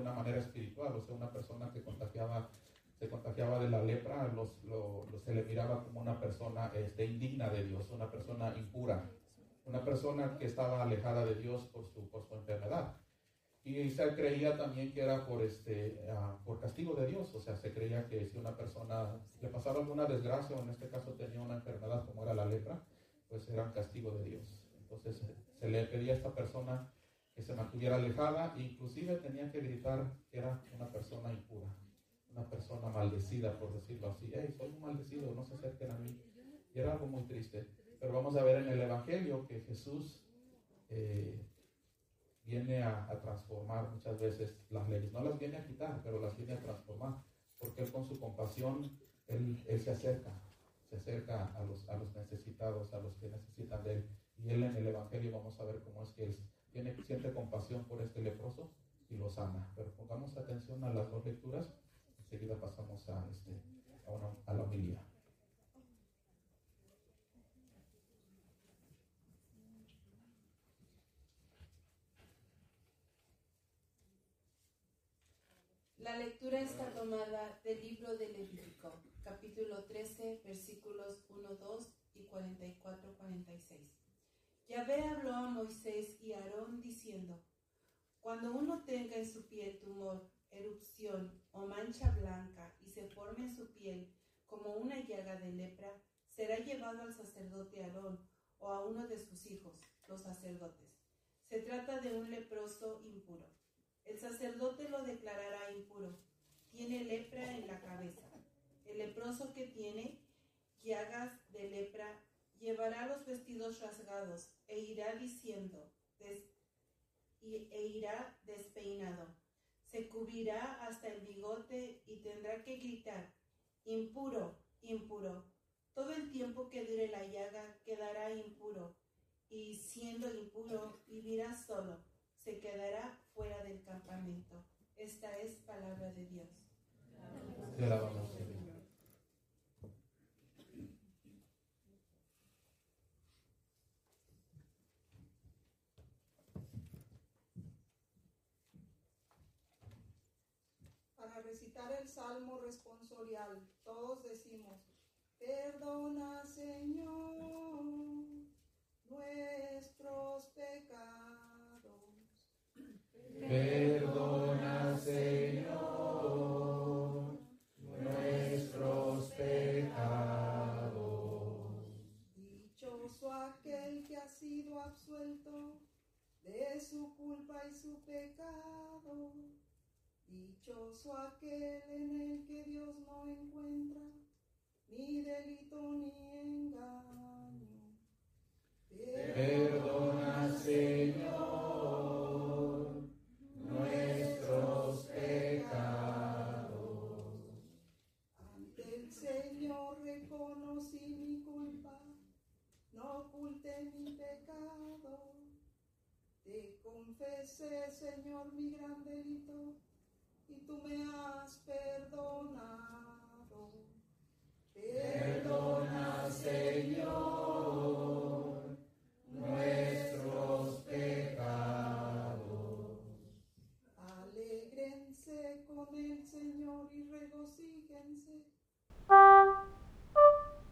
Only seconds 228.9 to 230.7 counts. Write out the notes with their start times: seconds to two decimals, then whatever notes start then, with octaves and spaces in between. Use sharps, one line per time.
229.11 G4
230.16 D5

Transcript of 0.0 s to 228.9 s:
una manera espiritual, o sea, una persona que contagiaba, se contagiaba de la lepra, se le miraba como una persona este, indigna de Dios, una persona impura, una persona que estaba alejada de Dios por su, por su enfermedad. Y se creía también que era por, este, ah, por castigo de Dios, o sea, se creía que si una persona le pasaba alguna desgracia, o en este caso tenía una enfermedad como era la lepra, pues era un castigo de Dios. Entonces se le pedía a esta persona que se mantuviera alejada e inclusive tenía que gritar que era una persona impura, una persona maldecida, por decirlo así. Hey, soy un maldecido, no se acerquen a mí. Y era algo muy triste. Pero vamos a ver en el Evangelio que Jesús eh, viene a, transformar muchas veces las leyes. No las viene a quitar, pero las viene a transformar. Porque con su compasión, Él, se acerca, se acerca a los, a los necesitados, a los que necesitan de Él. Y él en el Evangelio vamos a ver cómo es que él tiene, siente compasión por este leproso y lo sana. Pero pongamos atención a las dos lecturas. Enseguida pasamos a, este, a, a la homilía. La lectura está tomada del libro de Levítico, capítulo 13, versículos 1, 2 y 44, 46. Yahvé habló a Moisés y a Aarón diciendo, Cuando uno tenga en su piel tumor, erupción o mancha blanca y se forme en su piel como una llaga de lepra, será llevado al sacerdote Aarón o a uno de sus hijos, los sacerdotes. Se trata de un leproso impuro. El sacerdote lo declarará impuro. Tiene lepra en la cabeza. El leproso que tiene llagas de lepra llevará los vestidos rasgados e irá diciendo, e irá despeinado. Se cubrirá hasta el bigote y tendrá que gritar, impuro, impuro. Todo el tiempo que dure la llaga quedará impuro, y siendo impuro vivirá solo, se quedará fuera del campamento. Esta es palabra de Dios. para recitar el salmo responsorial. Todos decimos, perdona Señor Perdona Señor nuestros pecados. Dichoso aquel que ha sido absuelto de su culpa y su pecado Dichoso aquel en el que Dios no encuentra ni delito ni Alégrense con el Señor y regocíjense